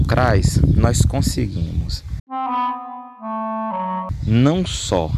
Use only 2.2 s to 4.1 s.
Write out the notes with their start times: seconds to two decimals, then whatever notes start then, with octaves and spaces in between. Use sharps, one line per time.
2.29 C4
2.47 B3
3.18 A3
3.71 F#3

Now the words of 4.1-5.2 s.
não só